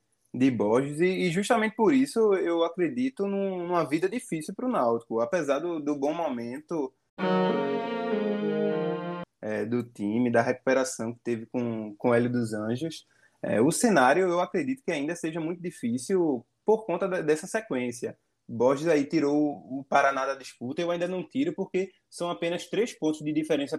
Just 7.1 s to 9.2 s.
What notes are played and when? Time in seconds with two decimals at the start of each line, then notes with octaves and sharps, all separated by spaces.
7.19 D#3 F#3
7.50 C#3 A#3
7.80 F2
8.11 G#3
8.41 D#3
8.71 F3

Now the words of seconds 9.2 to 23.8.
é, do time, da recuperação que teve com, com Hélio dos Anjos. É, o cenário eu acredito que ainda seja muito difícil por conta da, dessa sequência. Borges aí tirou o Paraná da disputa, eu ainda não tiro porque são apenas três pontos de diferença